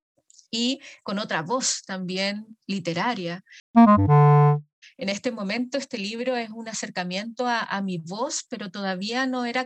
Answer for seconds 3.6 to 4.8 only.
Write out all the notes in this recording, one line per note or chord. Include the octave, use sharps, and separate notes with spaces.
A#3
G#3
G2
D3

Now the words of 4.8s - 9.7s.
En este momento este libro es un acercamiento a, mi voz, pero todavía no era